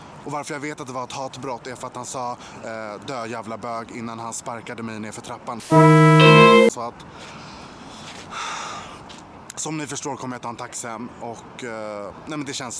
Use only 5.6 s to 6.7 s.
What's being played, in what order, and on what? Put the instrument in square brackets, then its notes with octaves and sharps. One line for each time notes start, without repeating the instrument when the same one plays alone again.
[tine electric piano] D#3 [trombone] E4
[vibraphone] A3 F4 A#4 [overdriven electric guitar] C5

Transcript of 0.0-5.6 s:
Och varför jag vet att det var ett hatbrott är för att han sa eh, dö jävla bög innan han sparkade mig ner för trappan.